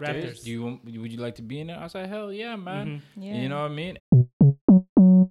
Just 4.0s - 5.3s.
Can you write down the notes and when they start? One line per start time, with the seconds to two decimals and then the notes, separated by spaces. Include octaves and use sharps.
4.12 B2
4.41 C#3
4.69 F#3
4.97 F#3